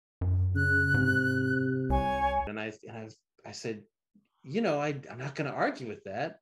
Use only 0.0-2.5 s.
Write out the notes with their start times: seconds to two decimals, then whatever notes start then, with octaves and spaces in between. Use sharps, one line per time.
0.21 F#2
0.55 C#3 F#6
0.94 G#2 C3
1.90 C2 C#5 G#5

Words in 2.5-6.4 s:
And i and i, I said you know I, i'm not going to argue with that.